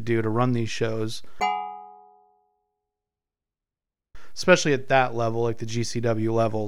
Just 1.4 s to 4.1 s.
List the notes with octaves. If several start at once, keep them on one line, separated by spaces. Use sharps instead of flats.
G#4 F#5 G#5 B5 D#6